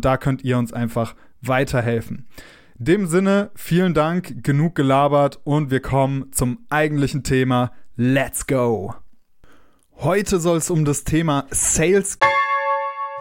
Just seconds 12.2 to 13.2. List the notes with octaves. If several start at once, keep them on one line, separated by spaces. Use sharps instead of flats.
C#5 A5 C#6 G#6 A6 C7